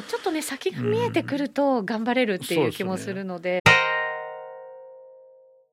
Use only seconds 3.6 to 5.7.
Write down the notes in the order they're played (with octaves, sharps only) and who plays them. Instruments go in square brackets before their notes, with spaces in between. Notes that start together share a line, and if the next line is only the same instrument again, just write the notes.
[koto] A#4 C5 D#5 F#5 G5